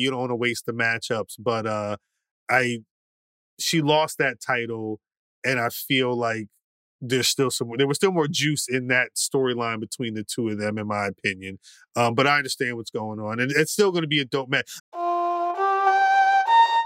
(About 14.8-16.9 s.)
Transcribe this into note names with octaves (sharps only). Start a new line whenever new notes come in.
F4
G4
G5
A#5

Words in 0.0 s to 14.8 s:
You don't want to waste the matchups, but uh, I she lost that title, and I feel like there's still some there was still more juice in that storyline between the two of them, in my opinion. Um, but I understand what's going on, and it's still going to be a dope match.